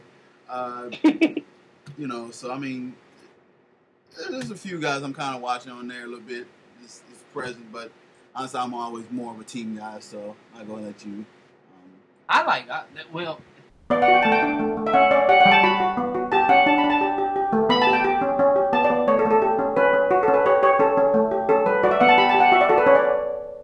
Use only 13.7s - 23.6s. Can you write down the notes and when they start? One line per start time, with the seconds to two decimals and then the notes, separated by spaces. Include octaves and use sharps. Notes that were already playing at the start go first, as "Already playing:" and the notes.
13.90 B3 D5
14.02 F#5
14.08 F#4
14.14 G5
14.23 A3 A5
14.32 G5
14.43 D4
14.60 A3
14.77 A3
14.87 E5
14.93 C#4 F#5
15.11 C#4 D5
15.29 G4 F#5
15.41 F#5
15.45 G3 G5
15.52 A5
15.63 F#4 B5
15.80 F#4
15.97 B3
16.15 F#4
16.32 G4 A5
16.49 C#4 F#5
16.66 D4 A5
16.78 B5
16.84 D4
16.90 A5
17.01 G4
17.18 G4
17.36 G4
17.53 A3
17.69 B3 B5
17.82 A5
17.87 G4
17.93 G5
18.04 G4
18.21 C#4
18.39 C#4
18.56 G4
18.73 B3 A5
18.84 D5
18.90 B3
19.07 A3 C#5
19.19 A4
19.25 A3
19.31 A4
19.42 G4
19.59 C#4
19.76 C#4 B4
19.93 C#4
20.11 F#4
20.23 C#4 A4
20.34 B4
20.46 G4 C#5
20.63 G4 C#5
20.79 C#4 A4
20.98 C#4
21.14 A3
21.31 G4
21.49 C#4 A4
21.66 G3 B4
21.83 F#4 D5
21.91 E5
22.01 B3 F#5
22.09 A5
22.18 G4 B5
22.29 A5
22.35 G4
22.40 F#5
22.52 F#4 E5
22.61 D5
22.69 F#4 A4
22.78 B4
22.86 C#4 C#5
22.95 D5